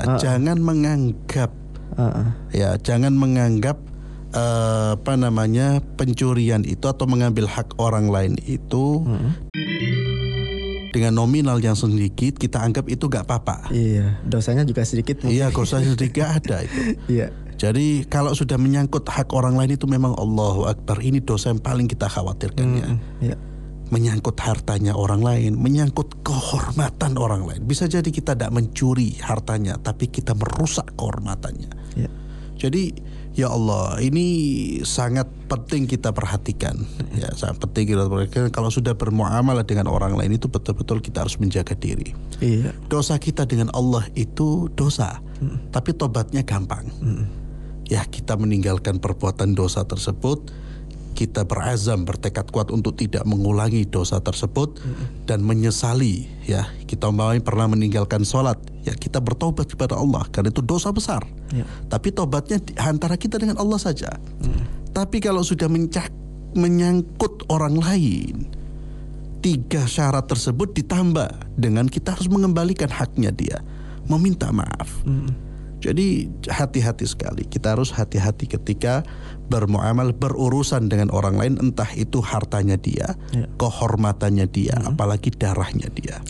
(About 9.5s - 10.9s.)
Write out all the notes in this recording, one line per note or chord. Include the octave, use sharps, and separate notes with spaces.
D#3 G3 D#4
E3 E4
B2 F3 F4
G3 G4
B1
B1
G3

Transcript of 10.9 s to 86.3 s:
dengan nominal yang sedikit kita anggap itu gak apa-apa. Iya, dosanya juga sedikit. Mungkin. Iya, dosanya sedikit ada itu. Iya. Jadi kalau sudah menyangkut hak orang lain itu memang Allahu Akbar ini dosa yang paling kita khawatirkan ya. Hmm, iya. Menyangkut hartanya orang lain, menyangkut kehormatan orang lain. Bisa jadi kita tidak mencuri hartanya, tapi kita merusak kehormatannya. Iya. Jadi Ya Allah, ini sangat penting kita perhatikan. Ya, sangat penting kita perhatikan. Kalau sudah bermuamalah dengan orang lain itu betul-betul kita harus menjaga diri. Iya. Dosa kita dengan Allah itu dosa, hmm. tapi tobatnya gampang. Hmm. Ya, kita meninggalkan perbuatan dosa tersebut kita berazam bertekad kuat untuk tidak mengulangi dosa tersebut mm-hmm. dan menyesali ya kita mau pernah meninggalkan sholat ya kita bertobat kepada Allah karena itu dosa besar yeah. tapi tobatnya antara kita dengan Allah saja mm. tapi kalau sudah mencak, menyangkut orang lain tiga syarat tersebut ditambah dengan kita harus mengembalikan haknya dia meminta maaf mm. Jadi hati-hati sekali. Kita harus hati-hati ketika bermuamal berurusan dengan orang lain entah itu hartanya dia, Ya. kehormatannya dia, apalagi darahnya dia.